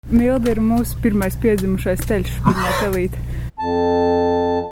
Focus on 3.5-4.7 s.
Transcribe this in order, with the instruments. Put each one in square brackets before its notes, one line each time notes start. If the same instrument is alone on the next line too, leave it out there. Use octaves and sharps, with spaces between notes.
[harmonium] F2 A5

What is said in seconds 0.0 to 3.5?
Milda ir mūsu pirmais piedzimušais ceļš, pirmā telīte.